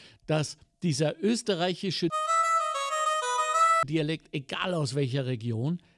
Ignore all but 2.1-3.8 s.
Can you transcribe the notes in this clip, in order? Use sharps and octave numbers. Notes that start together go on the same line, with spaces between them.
D#5
E5
E5
D#5
C#5
D#5
D#5
B4
D#5
E5